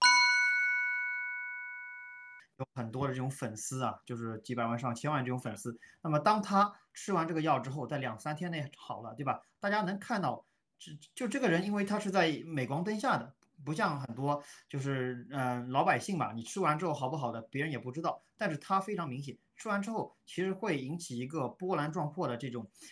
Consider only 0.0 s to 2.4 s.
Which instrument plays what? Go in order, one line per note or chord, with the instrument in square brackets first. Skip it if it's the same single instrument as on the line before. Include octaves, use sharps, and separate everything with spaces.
[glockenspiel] B5 F#6 C#7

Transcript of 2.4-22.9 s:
有很多的这种粉丝啊，就是几百万上千万这种粉丝。那么当他吃完这个药之后，在两三天内好了对吧？大家能看到，就就这个人，因为他是在镁光灯下的。不像很多就是嗯老百姓吧，你吃完之后好不好的，别人也不知道。但是他非常明显，吃完之后其实会引起一个波澜壮阔的这种